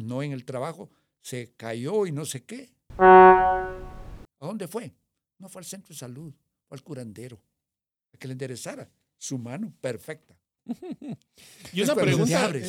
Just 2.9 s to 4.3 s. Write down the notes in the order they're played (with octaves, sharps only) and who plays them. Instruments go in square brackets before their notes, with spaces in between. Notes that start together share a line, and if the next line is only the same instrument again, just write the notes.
[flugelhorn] F#3